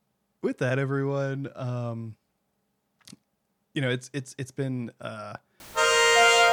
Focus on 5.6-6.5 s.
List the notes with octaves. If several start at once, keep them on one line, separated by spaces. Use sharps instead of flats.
A#4 C5 D#5
F5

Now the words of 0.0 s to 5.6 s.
with that, everyone, um, you know, it's it's it's been uh,